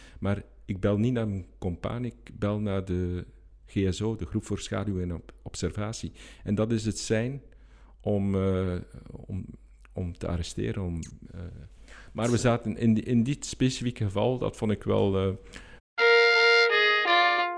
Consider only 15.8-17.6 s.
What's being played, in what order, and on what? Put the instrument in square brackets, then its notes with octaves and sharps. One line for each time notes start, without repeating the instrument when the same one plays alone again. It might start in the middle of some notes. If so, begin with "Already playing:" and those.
[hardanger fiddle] A#4 [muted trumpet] F5
[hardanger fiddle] A#4
[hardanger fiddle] G#4 [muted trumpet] D#5
[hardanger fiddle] F4 [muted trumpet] D5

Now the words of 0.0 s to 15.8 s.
maar ik bel niet naar mijn compaan, ik bel naar de GSO, de Groep voor Schaduw en Ob- Observatie. En dat is het zijn om, eh, om, om te arresteren. Om, eh, maar we zaten in, in dit specifieke geval, dat vond ik wel, eh,